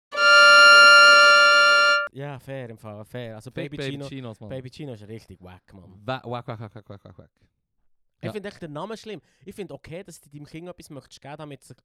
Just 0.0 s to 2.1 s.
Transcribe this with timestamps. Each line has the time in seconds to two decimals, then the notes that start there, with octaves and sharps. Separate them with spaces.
0.18 D5 F6